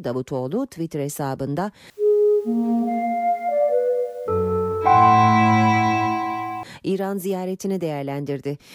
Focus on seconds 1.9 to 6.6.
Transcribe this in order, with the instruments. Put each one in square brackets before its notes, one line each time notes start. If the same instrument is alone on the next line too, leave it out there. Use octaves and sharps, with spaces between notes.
[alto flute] G#4
A#3
F5
D5
B4
[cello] F#2 [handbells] A4
[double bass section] A2 [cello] E4 [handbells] F#5 G5 C6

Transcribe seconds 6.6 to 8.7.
İran ziyaretini değerlendirdi.